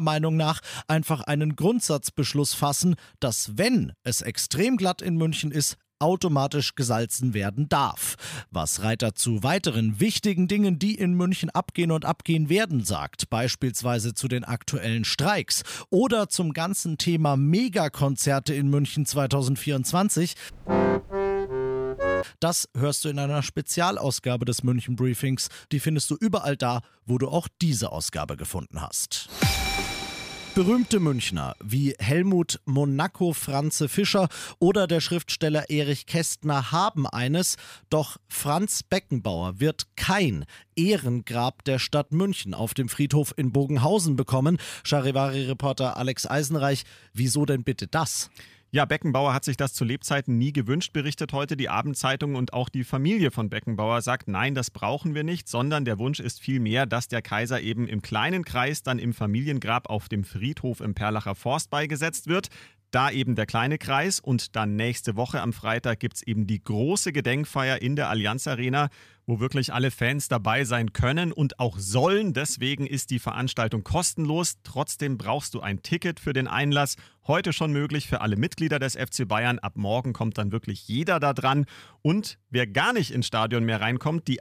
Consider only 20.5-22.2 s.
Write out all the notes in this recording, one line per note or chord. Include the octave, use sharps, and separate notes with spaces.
G2 C3 F3 G3
G3
C3
F#2 C#5